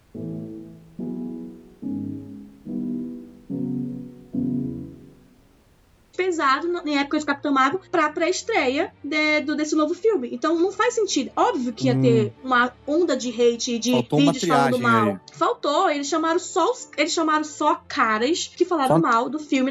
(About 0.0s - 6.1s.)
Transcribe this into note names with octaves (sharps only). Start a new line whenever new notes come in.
A2 E3 A3
F#3 B3 E4 G#4
G#2 D#3 G#3 C#4
D#3 G3 B3 E4
C#3 F#3 B3
E2 C#3 F#3 B3 E4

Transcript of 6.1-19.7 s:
pesado na, época de Capitão Marvel pra pré-estreia de- do- desse novo filme. Então não faz sentido. Óbvio que ia Hum. ter uma onda de hate de Faltou vídeos falando mal. aí. Faltou, eles chamaram só os- eles chamaram só caras que falaram Só- mal do filme